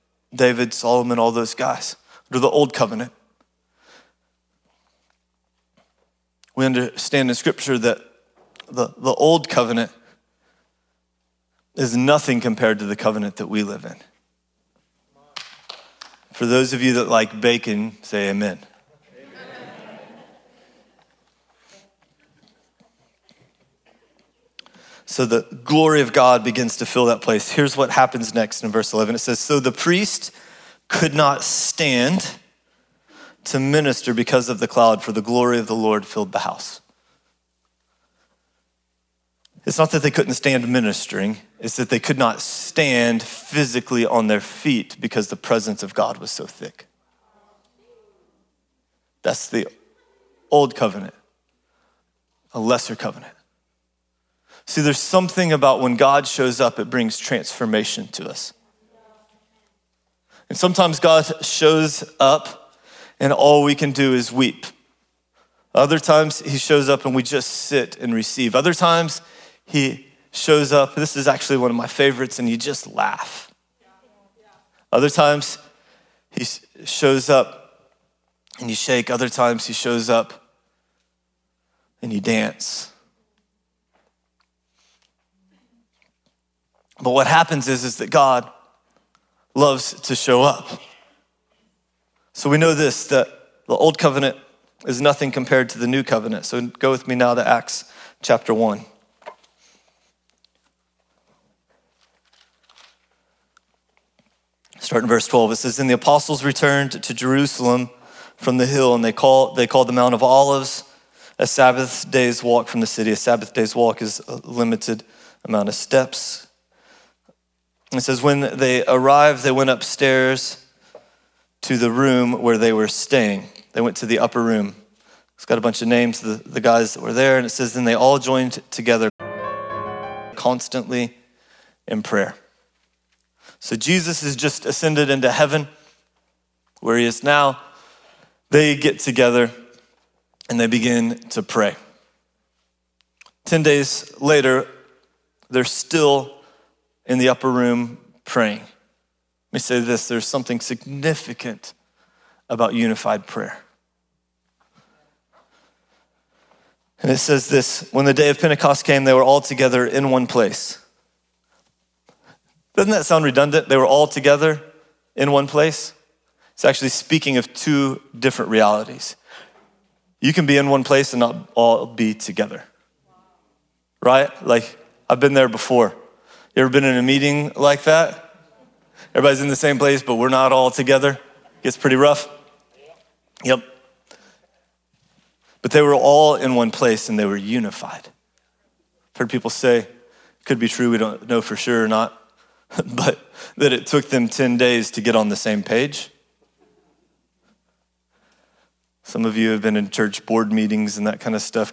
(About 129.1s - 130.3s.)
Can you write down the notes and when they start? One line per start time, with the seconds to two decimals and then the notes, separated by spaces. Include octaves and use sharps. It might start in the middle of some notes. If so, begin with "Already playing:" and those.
129.20 A2 F3 G#3 D5
129.38 C5
129.44 C#5
129.70 A2 F3 G#3 C#5
129.86 F#5
130.03 G5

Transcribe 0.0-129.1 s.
David, Solomon, all those guys, under the old covenant. We understand in scripture that the, the old covenant is nothing compared to the covenant that we live in. For those of you that like bacon, say amen. So the glory of God begins to fill that place. Here's what happens next in verse 11 it says, So the priest could not stand to minister because of the cloud, for the glory of the Lord filled the house. It's not that they couldn't stand ministering, it's that they could not stand physically on their feet because the presence of God was so thick. That's the old covenant, a lesser covenant. See, there's something about when God shows up, it brings transformation to us. And sometimes God shows up and all we can do is weep. Other times he shows up and we just sit and receive. Other times he shows up, this is actually one of my favorites, and you just laugh. Other times he shows up and you shake. Other times he shows up and you dance. But what happens is, is that God loves to show up. So we know this that the old covenant is nothing compared to the new covenant. So go with me now to Acts chapter 1. Start in verse 12. It says, Then the apostles returned to Jerusalem from the hill, and they, call, they called the Mount of Olives a Sabbath day's walk from the city. A Sabbath day's walk is a limited amount of steps. It says, when they arrived, they went upstairs to the room where they were staying. They went to the upper room. It's got a bunch of names the, the guys that were there, and it says, then they all joined together